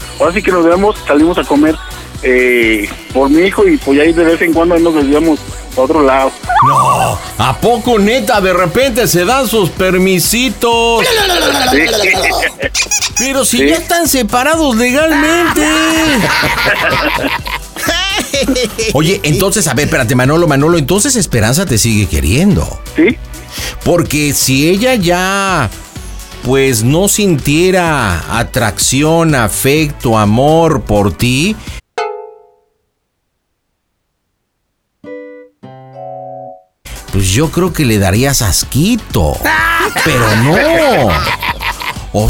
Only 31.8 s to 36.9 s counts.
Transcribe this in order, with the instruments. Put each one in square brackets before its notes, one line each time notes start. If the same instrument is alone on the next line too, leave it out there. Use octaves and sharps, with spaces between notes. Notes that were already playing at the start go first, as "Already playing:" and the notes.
[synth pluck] G#4 A4 B4 F5 G#5 A5
[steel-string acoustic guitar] D4 B4
C3 C4
[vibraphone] C#5 E5 F#5